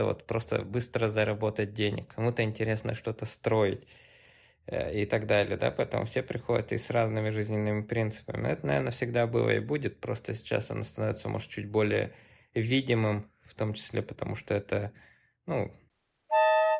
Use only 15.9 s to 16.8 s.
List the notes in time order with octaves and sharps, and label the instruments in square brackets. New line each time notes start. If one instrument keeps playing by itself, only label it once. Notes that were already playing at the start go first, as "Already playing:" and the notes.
[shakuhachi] D#5 [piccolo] A5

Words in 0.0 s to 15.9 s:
вот просто быстро заработать денег, кому-то интересно что-то строить э, и так далее, да, поэтому все приходят и с разными жизненными принципами. Это, наверное, всегда было и будет, просто сейчас оно становится, может, чуть более видимым, в том числе потому, что это, ну,